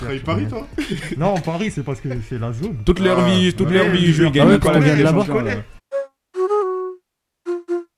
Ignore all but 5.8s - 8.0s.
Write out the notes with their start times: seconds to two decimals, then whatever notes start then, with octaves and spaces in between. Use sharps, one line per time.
5.92 C#5
6.36 F#4
6.49 G#4
6.62 F#4
7.46 F4
7.69 F4